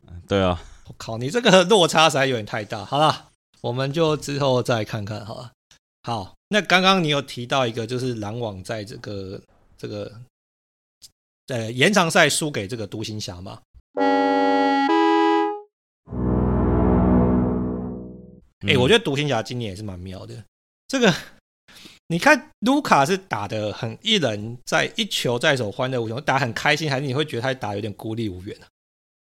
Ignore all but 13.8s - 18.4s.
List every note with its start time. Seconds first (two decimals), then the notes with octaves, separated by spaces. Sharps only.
13.97 G2 C#4
14.89 E4 G#4
16.09 B1 E2 G#2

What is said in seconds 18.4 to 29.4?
哎、欸，我觉得独行侠今年也是蛮妙的。这个你看卢卡是打的很一人在一球在手，欢乐无穷，打很开心，还是你会觉得他打有点孤立无援呢？